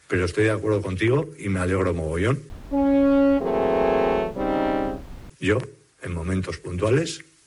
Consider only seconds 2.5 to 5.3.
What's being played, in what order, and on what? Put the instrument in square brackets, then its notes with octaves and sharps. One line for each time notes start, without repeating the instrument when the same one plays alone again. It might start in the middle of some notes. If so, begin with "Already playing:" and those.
[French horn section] C#4
E3 F#3 A3 A#3 C4 G#4
C#3 G3 C4 C#4 D#4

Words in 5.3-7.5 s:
Yo, en momentos puntuales